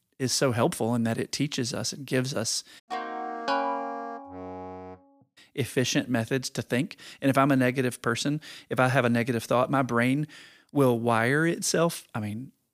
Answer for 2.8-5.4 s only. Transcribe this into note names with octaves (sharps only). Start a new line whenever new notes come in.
A#3 C4 D#4 F#4
C#4 G5 B5 F#6
F#2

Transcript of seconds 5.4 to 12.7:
efficient methods to think. And if I'm a negative person, if I have a negative thought, my brain will wire itself. I mean,